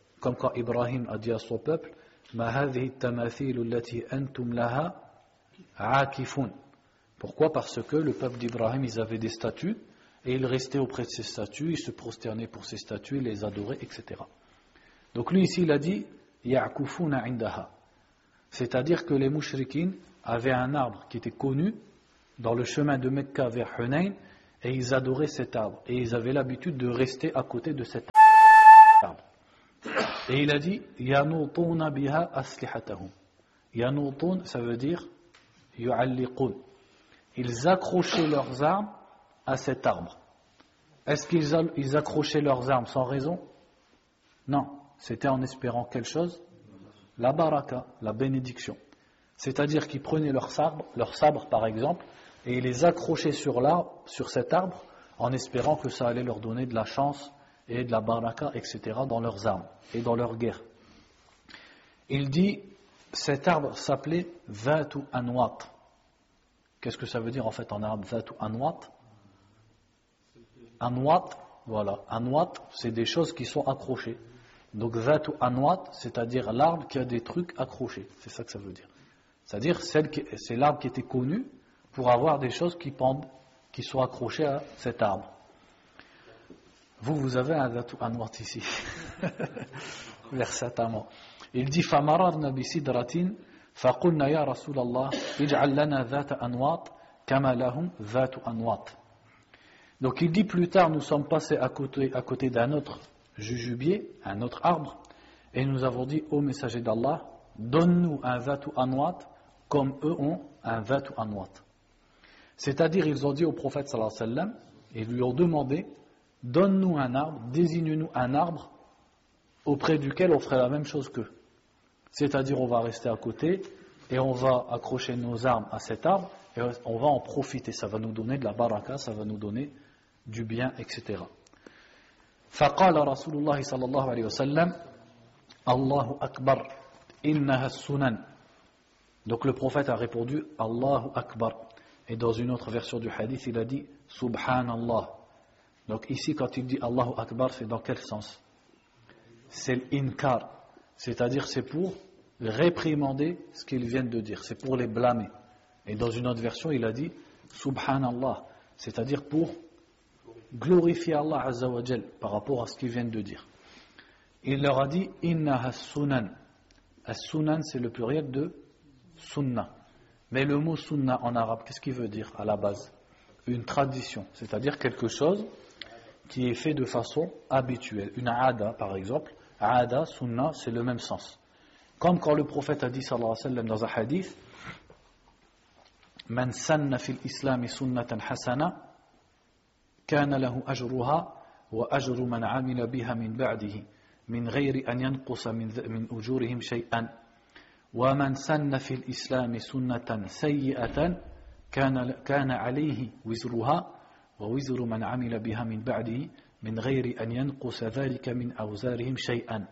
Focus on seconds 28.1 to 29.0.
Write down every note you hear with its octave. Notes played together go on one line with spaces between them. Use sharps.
A5